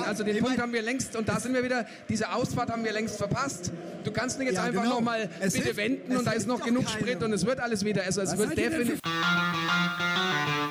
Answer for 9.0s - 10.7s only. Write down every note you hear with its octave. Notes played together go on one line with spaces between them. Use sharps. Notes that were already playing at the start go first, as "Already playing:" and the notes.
E3
F3
F3
E3
F3
F3
F#3
D3
D3